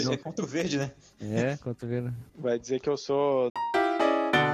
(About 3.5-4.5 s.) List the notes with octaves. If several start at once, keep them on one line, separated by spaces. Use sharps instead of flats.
A#5
E4 F4 G4
C#4 E4 G#4 D5 D#5
B2 D3 F#5 A6 D7 G7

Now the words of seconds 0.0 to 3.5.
Jade... É contra o verde, né? É, contra o verde. Vai dizer que eu sou.